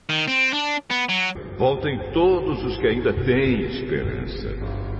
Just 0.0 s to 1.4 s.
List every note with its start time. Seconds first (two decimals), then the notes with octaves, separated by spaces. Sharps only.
0.09 D#3
0.28 C4
0.53 D4
0.90 B3
1.09 F#3